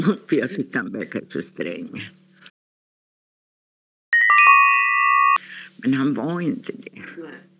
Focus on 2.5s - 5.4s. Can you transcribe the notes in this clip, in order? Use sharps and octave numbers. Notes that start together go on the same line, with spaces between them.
A#6
B6
D6
D#7
C#6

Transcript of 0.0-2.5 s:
för jag tyckte han verkade så sträng.